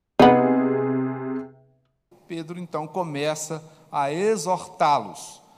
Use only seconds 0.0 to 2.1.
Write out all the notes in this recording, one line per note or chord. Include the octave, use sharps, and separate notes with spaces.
C3 B3 D#4 G#4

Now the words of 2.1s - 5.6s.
Pedro então começa a exortá-los.